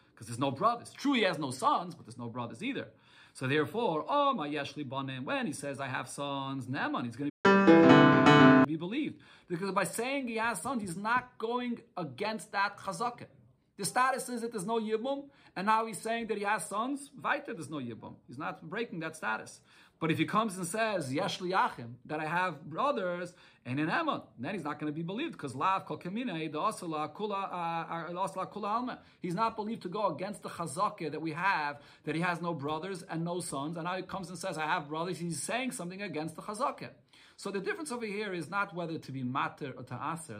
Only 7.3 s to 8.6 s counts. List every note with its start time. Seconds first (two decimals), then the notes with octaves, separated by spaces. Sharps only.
7.45 G3
7.67 E3
7.83 C3
7.89 D3
8.12 C3
8.26 D3
8.39 C3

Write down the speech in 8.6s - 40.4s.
to be believed because by saying he has sons, he's not going against that chazakah. The status is that there's no yibum, and now he's saying that he has sons. Weiter, there's no yibum. He's not breaking that status. But if he comes and says, Yeshli Achim, that I have brothers, and in Emon, then he's not going to be believed because Lav Kol Kamina, uh, uh, Kula Alma. He's not believed to go against the Chazakah that we have, that he has no brothers and no sons. And now he comes and says, I have brothers. He's saying something against the Chazakah. So the difference over here is not whether to be mater or to aser.